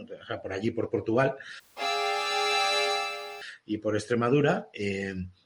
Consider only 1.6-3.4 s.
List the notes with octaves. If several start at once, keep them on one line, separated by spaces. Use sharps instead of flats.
G#4 D5 F5 G5 D6 E6